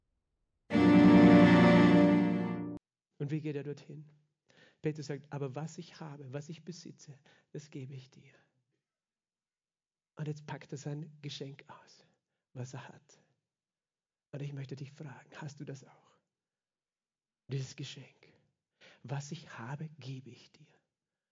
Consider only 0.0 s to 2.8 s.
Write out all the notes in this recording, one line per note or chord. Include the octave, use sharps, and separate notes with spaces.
F2 A#2 F#3 G3 A#3 D4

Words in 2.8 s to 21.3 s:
Und wie geht er dorthin? Petrus sagt, aber was ich habe, was ich besitze, das gebe ich dir. Und jetzt packt er sein Geschenk aus, was er hat. Und ich möchte dich fragen, hast du das auch? Dieses Geschenk. Was ich habe, gebe ich dir.